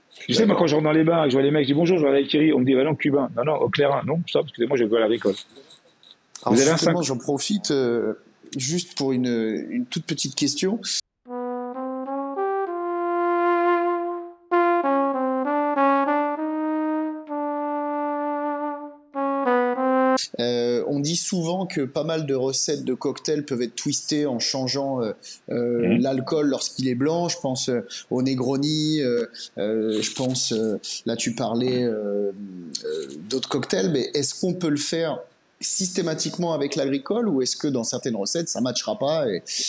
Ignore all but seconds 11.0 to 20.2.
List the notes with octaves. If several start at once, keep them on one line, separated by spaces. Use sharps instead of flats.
B3
C4
C#4
G4
F4
F4
C#4
C4
D4
C#4
D4
D#4
D4
C#4
B3
C4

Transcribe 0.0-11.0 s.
Tu sais, moi, quand je rentre dans les bars et que je vois les mecs, je dis bonjour, je veux un Daiquiri. On me dit, bah non, cubain. Non, non, au clairin. Non, ça, excusez-moi, je veux à l'agricole. Alors justement, j'en profite euh, juste pour une, une toute petite question.